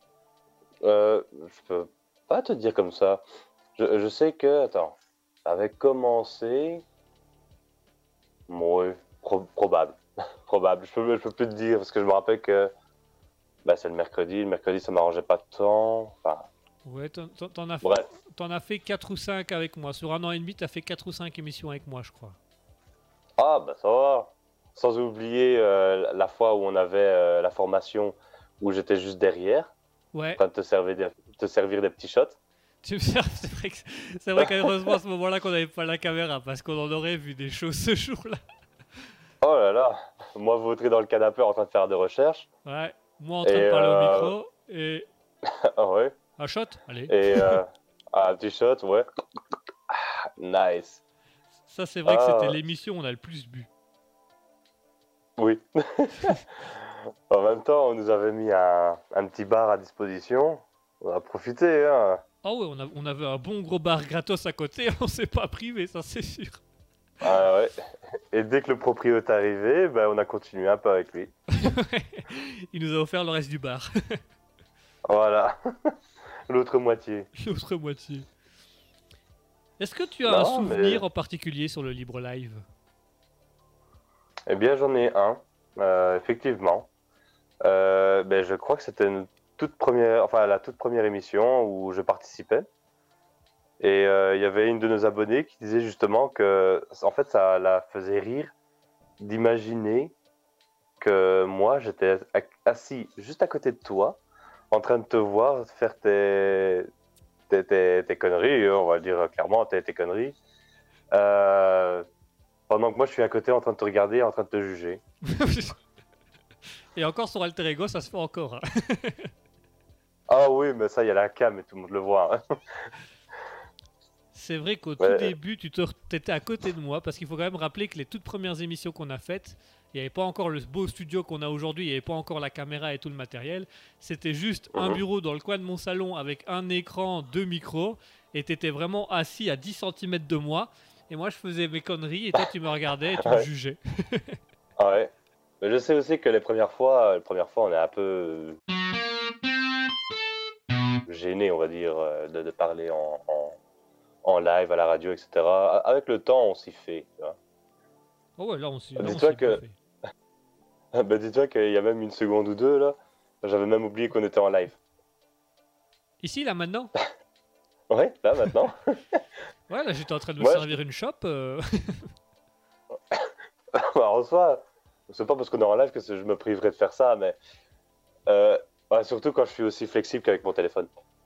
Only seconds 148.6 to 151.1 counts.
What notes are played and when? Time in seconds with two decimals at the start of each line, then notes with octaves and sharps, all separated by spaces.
148.69 F#3
148.93 A#3
149.44 C4
149.89 C6
150.11 A4
150.70 B2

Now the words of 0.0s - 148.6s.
Euh, je peux pas te dire comme ça. Je, je sais que, attends, avait commencé. Ouais, pro- probable. probable. Je peux, je peux plus te dire parce que je me rappelle que bah, c'est le mercredi. Le mercredi, ça m'arrangeait pas tant. Enfin, Ouais, t'en- as, fait- as fait 4 ou 5 avec moi. Sur un an et demi, t'as fait 4 ou 5 émissions avec moi, je crois. Ah, bah ça va. Sans oublier euh, la fois où on avait euh, la formation où j'étais juste derrière, Ouais, en train de te servir des, te servir des petits shots. tu me sers- c'est vrai que c'est vrai qu'heureusement à ce moment-là qu'on n'avait pas la caméra parce qu'on en aurait vu des choses ce jour-là. Oh là là, moi vautré dans le canapé en train de faire des recherches. Ouais, moi en train de parler euh, au micro et Ah ouais. un shot, allez. Et euh, ah, un petit shot, ouais. Ah, Nice. Ça c'est vrai que Ah. c'était l'émission où on a le plus bu. Oui. en même temps, on nous avait mis un, un petit bar à disposition. On a profité, hein. Ah ouais, on, a- on avait un bon gros bar gratos à côté, on s'est pas privé, ça c'est sûr. Ah ouais. Et dès que le proprio est arrivé, ben, on a continué un peu avec lui. Il nous a offert le reste du bar, Voilà. L'autre moitié. l'autre moitié. Est-ce que tu as Non, un souvenir mais- en particulier sur le Libre Live? Eh bien, j'en ai un, euh, effectivement. Euh, ben, je crois que c'était une toute première, enfin la toute première émission où je participais. Et euh, il y avait une de nos abonnés qui disait justement que, en fait, ça la faisait rire d'imaginer que moi, j'étais assis juste à côté de toi, en train de te voir faire tes, tes, tes, tes conneries, on va dire clairement, tes, tes conneries. Euh, pendant que moi, je suis à côté en train de te regarder, en train de te juger. Et encore sur Alter Ego, ça se fait encore. hein. Ah oui, mais ça, il y a la cam et tout le monde le voit. hein. C'est vrai qu'au Ouais. tout début, tu te, étais à côté de moi, parce qu'il faut quand même rappeler que les toutes premières émissions qu'on a faites, il n'y avait pas encore le beau studio qu'on a aujourd'hui, il n'y avait pas encore la caméra et tout le matériel. C'était juste un Mhm. bureau dans le coin de mon salon avec un écran, deux micros, et tu étais vraiment assis à 10 cm de moi. Et moi, je faisais mes conneries, et toi, tu me regardais et tu me jugeais. Ah ouais. Mais je sais aussi que les premières fois, les premières fois, on est un peu